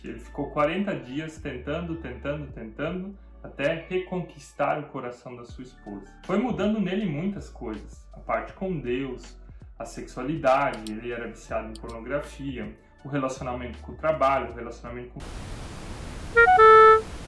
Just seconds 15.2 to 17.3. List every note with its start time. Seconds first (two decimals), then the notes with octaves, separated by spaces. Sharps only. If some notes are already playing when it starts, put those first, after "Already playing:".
16.36 A#4
16.47 F#5
16.58 A4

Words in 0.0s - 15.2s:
Ele ficou 40 dias tentando, tentando, tentando, até reconquistar o coração da sua esposa. Foi mudando nele muitas coisas, a parte com Deus, a sexualidade, ele era viciado em pornografia, o relacionamento com o trabalho, o relacionamento com